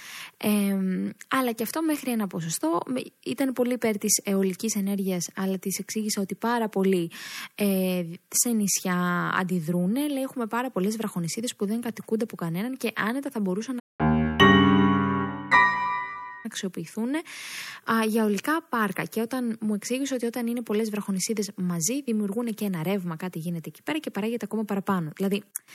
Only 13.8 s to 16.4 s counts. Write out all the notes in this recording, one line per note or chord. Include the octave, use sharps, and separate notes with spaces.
D#2
G2 C#3 G3 C#6 A#6 F#7
B5 D6 A#6 B6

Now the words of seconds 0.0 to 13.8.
ε, αλλά και αυτό μέχρι ένα ποσοστό ήταν πολύ υπέρ της αιωλικής ενέργειας, αλλά της εξήγησα ότι πάρα πολλοί ε, σε νησιά αντιδρούν. Λέει, έχουμε πάρα πολλές βραχονισίδες που δεν κατοικούνται από κανέναν και άνετα θα μπορούσαν να